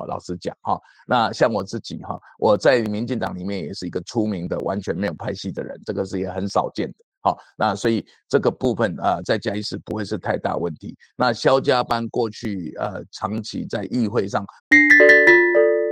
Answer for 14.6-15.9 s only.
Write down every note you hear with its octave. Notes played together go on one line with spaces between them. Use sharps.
D4 A#6 C7
A6 B6
F#4 A4 D5
A6 B6
F4 A6 B6
A4 D5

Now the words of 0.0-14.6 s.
老实讲哈，那像我自己哈，我在民进党里面也是一个出名的完全没有派系的人，这个是也很少见的。好，那所以这个部分啊，在嘉义市不会是太大问题。那肖家班过去呃，长期在议会上。